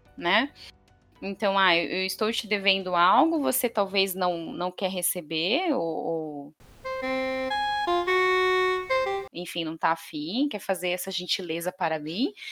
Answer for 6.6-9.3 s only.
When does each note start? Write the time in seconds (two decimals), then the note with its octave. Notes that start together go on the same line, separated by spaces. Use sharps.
6.85 C5
7.02 C4
7.51 G#5
7.87 F4
8.08 F#4
8.90 C5
9.06 G4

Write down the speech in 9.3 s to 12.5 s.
enfim, não tá afim, quer fazer essa gentileza para mim.